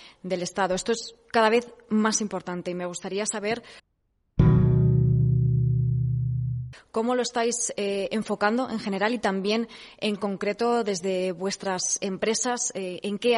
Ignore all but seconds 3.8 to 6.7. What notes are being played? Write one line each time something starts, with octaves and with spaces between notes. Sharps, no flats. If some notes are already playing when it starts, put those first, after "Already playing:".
D2 B2 D#3 F#3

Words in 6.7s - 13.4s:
cómo lo estáis enfocando en general y también en concreto desde vuestras empresas, en qué